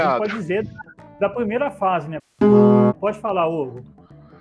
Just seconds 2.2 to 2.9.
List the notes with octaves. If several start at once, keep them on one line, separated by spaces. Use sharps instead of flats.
B2 G#3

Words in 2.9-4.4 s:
Pode falar, Hugo.